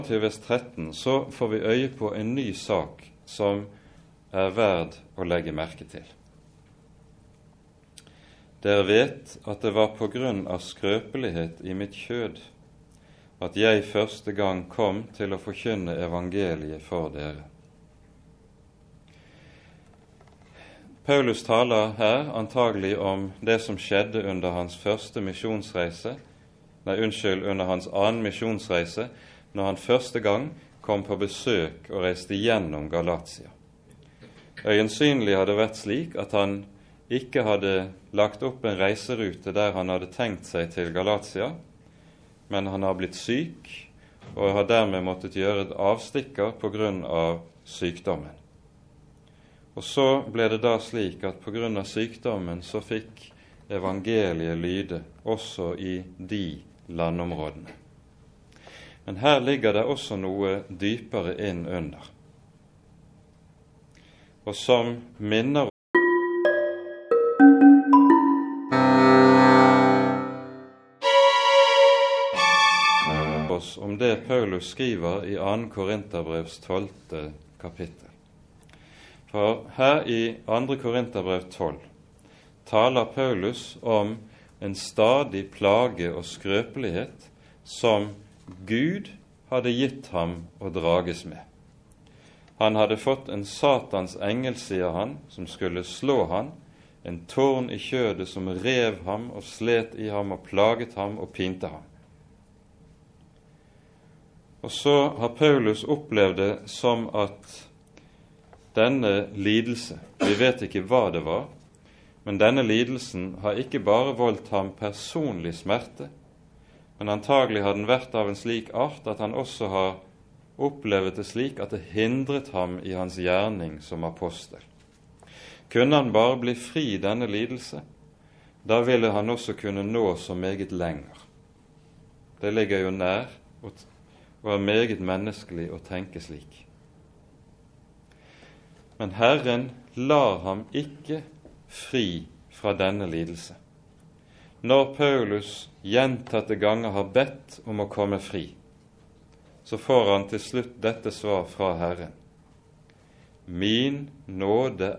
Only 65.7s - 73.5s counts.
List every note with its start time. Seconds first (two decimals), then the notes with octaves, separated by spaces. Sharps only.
65.95 F4
66.45 D5
67.11 A#4
67.40 C#4
67.61 C#4
67.93 B5
68.10 E4
68.72 G2 C3
71.01 A#4 C#5 B5
72.35 A5 C#6 D6
73.06 D#2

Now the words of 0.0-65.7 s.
til vers 13, så får vi øye på en ny sak som er verd å legge merke til. Dere vet at det var på grunn av skrøpelighet i mitt kjød at jeg første gang kom til å forkynne evangeliet for dere. Paulus taler her antagelig om det som skjedde under hans første misjonsreise, nei, unnskyld, under hans annen misjonsreise, når han første gang kom på besøk og reiste gjennom Galatia. Øyensynlig har det vært slik at han ikke hadde lagt opp en reiserute der han hadde tenkt seg til Galatia, men han har blitt syk og har dermed måttet gjøre et avstikker pga. sykdommen. Og så ble det da slik at pga. sykdommen så fikk evangeliet lyde også i de landområdene. Men her ligger det også noe dypere inn under og som minner